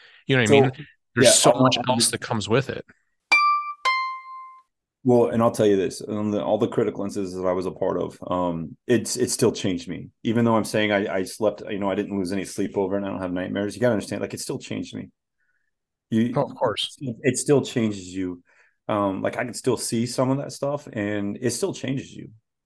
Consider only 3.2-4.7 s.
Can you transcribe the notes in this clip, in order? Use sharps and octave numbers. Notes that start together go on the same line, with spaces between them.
D6
C6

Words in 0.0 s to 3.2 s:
You know what so, I mean? There's yeah, so much else that comes with it.